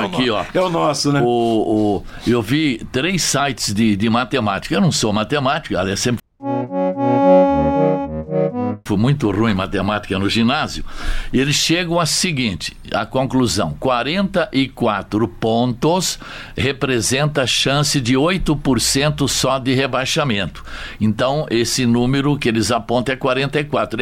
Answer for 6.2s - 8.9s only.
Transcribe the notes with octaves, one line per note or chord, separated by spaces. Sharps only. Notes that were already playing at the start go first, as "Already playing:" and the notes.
B2 C#4
F#3 C#4
B2 C#4
F#3
D#2
D#3 F#3
D#2
D#3 F#3
G#2 B3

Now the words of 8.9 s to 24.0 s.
fui muito ruim em matemática no ginásio, e eles chegam a seguinte, a conclusão, 44 pontos representa a chance de 8% só de rebaixamento. Então, esse número que eles apontam é 44.